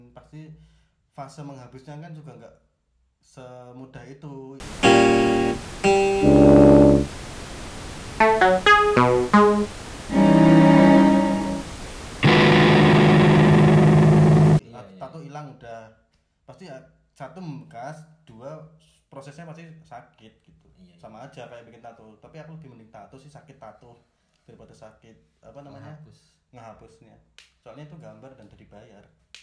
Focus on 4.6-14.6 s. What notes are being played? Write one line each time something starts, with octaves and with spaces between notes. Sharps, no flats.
A#2 G3 C#4
G3
C#2 D4
A3
F#3
G#4
B2
G#3
E3 G3 C#4 D#4
D3 D#3 G#3 F4 F#4 B4